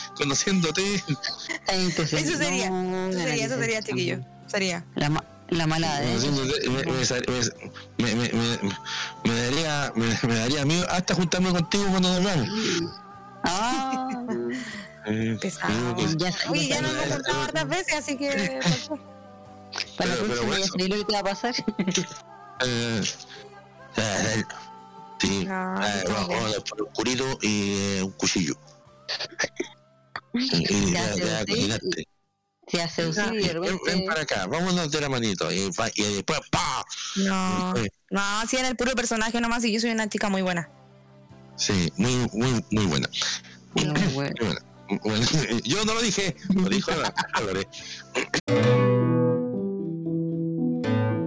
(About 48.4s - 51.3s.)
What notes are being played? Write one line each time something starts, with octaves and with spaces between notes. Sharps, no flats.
B2 D4
A2
B2
G3
E3
B3
G3
E3
E3
E3
B3
A2 B3
E3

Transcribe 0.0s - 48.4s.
conociéndote. Eso Eso sería, eso sería, eso sería chiquillo. Sería. La, la mala de conociéndote, me, me, me, me, me, me daría, me, me daría miedo hasta juntarme contigo cuando nos vamos. Ah, Eh, Pesado. que- ya, ya ya nos hemos juntado hartas veces, así que. para Pero- pero ya bueno. lo que te va a pasar. Eh, eh, sí, No, eh, vamos, bien. vamos por un curito y eh, un cuchillo. Y Ya ya, sé, ya, hace ven, para acá, vámonos de la manito. Y, después, ¡pa! No, no, sí, en el puro personaje nomás, y yo soy una chica muy buena. Sí, muy, muy, muy buena. Muy buena. Bueno, yo no lo dije, lo dijo Álvarez.